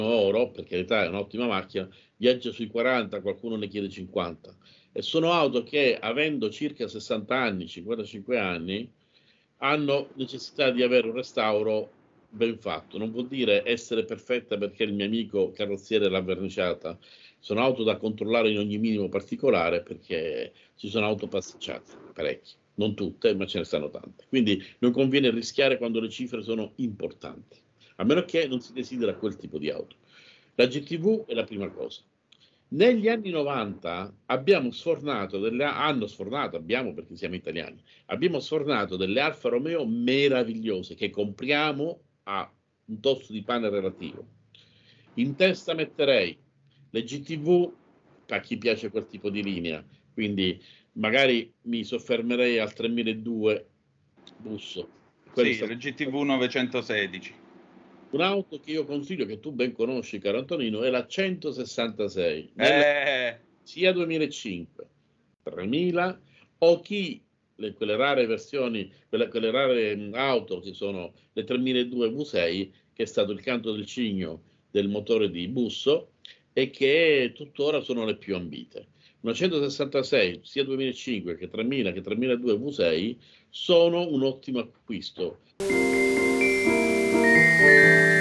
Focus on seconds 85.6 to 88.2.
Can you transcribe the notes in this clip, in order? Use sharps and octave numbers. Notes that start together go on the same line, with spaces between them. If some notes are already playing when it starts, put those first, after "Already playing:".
Already playing: G3
C4 F4 A#4 C7
G3 C7
C4 F4 A#4 C7
G3 D7
A#3 E4 A#4
G3
A#3 E4 A#4
A#6
E3 C7
G3 D4 A4 A#6
A6
G6
E3 A6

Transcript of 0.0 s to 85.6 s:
Oro, per carità è un'ottima macchina, viaggia sui 40, qualcuno ne chiede 50. E sono auto che avendo circa 60 anni, 55 anni, hanno necessità di avere un restauro ben fatto. Non vuol dire essere perfetta perché il mio amico carrozziere l'ha verniciata. Sono auto da controllare in ogni minimo particolare perché ci sono auto passeggiate, parecchie. Non tutte, ma ce ne stanno tante. Quindi non conviene rischiare quando le cifre sono importanti, a meno che non si desidera quel tipo di auto. La GTV è la prima cosa. Negli anni 90 abbiamo sfornato delle, hanno sfornato, abbiamo perché siamo italiani, abbiamo sfornato delle Alfa Romeo meravigliose che compriamo a un tosto di pane relativo. In testa metterei le GTV a chi piace quel tipo di linea. Quindi magari mi soffermerei al 3002 Busso. Sì, sta... il GTV 916. Un'auto che io consiglio, che tu ben conosci, caro Antonino, è la 166. Eh. Sia 2005, 3000 o chi le, quelle rare versioni, quelle, quelle rare auto che sono le 3002 V6, che è stato il canto del cigno del motore di Busso e che tuttora sono le più ambite. Una 166, sia 2005 che 3000 che 3002 V6, sono un ottimo acquisto